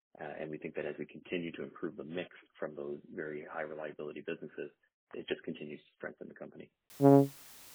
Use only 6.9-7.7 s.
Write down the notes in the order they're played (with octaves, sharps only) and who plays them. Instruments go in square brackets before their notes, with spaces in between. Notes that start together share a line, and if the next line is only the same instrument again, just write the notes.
[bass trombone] C#3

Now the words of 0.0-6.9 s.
And we think that as we continue to improve the mix from those very high reliability businesses, it just continues to strengthen the company.